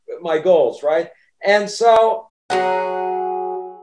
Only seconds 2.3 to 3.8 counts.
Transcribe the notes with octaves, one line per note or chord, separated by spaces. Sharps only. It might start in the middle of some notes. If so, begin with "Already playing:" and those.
F#3 G#4 F#5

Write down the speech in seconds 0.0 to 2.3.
my goals, right? And so